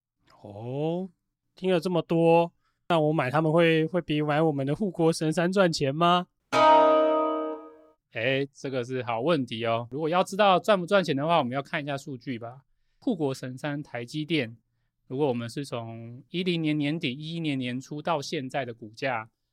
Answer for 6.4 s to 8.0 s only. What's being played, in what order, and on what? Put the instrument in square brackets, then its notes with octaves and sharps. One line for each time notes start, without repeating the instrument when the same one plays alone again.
[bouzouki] C#4 D#4 E4 A#4